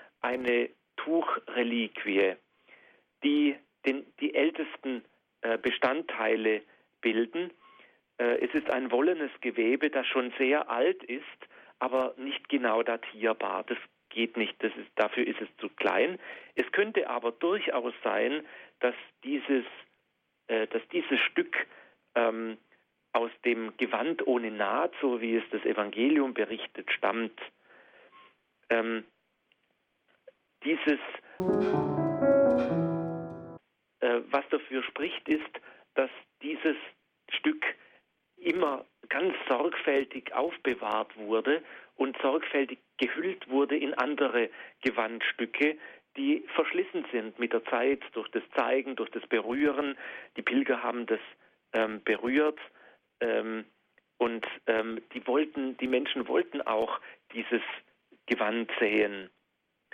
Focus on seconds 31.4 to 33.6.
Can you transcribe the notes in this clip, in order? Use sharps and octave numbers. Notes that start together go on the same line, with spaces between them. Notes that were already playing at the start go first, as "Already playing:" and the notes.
Already playing: F#3
G#3
D3
E4
C#4
B3
E3